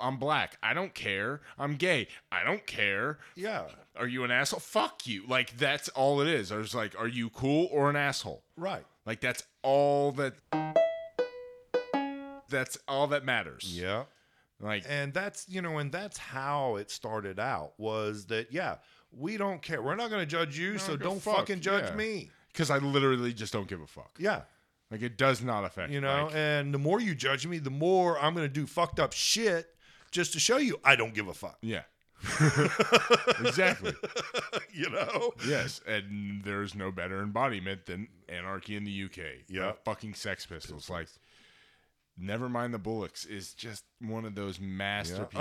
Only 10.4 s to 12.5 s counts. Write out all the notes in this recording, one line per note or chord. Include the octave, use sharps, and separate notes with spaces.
D#3
E5
B4
B4
C#4